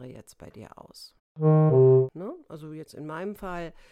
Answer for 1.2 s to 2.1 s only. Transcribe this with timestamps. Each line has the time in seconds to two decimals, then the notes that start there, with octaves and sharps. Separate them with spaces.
1.39 D#3
1.71 C3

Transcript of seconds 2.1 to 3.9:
Ne? Also jetzt in meinem Fall